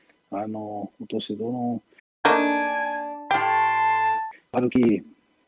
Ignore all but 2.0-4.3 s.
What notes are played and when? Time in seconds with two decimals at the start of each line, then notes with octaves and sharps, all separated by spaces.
2.25 A3 A#3 D4 D#4 G#5
3.31 A2 G4 G5 A5 C6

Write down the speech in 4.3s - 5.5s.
claro que